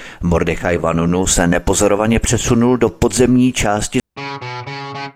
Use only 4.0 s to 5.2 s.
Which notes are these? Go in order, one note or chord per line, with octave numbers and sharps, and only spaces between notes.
C#3
B2
C#3
C#3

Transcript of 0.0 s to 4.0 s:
Mordechaj Vanunu se nepozorovaně přesunul do podzemní části